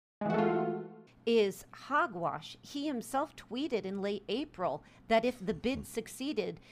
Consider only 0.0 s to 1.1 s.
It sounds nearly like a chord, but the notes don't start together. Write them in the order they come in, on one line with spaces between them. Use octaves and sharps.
G#3 E3 F#4 A3 F4